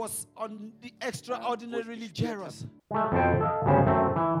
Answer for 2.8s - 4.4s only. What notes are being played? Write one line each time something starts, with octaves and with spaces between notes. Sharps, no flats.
G#3 A3
F2 B2 A4 C5 G5
A4 D#5 F5
D2 G2 C#3 B3 C#4 C5
F#2 A3 C4
E3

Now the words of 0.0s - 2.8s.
was on the extraordinarily generous. hab.